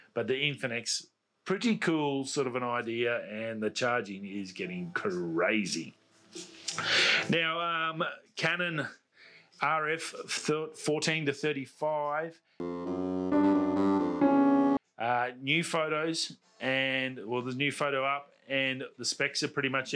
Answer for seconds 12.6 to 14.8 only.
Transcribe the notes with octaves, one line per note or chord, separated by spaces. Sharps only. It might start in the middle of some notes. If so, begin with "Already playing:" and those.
Already playing: F2
F#2
G2 D4
G2
F#2
G2
F2
E2 C#4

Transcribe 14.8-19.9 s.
uh, new photos, and well, there's new photo up, and the specs are pretty much